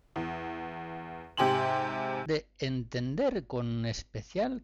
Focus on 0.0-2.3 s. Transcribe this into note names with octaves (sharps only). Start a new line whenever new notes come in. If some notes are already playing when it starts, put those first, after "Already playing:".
E2
G#2 C3 G4 G#5 C6 F#7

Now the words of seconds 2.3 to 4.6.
de entender con especial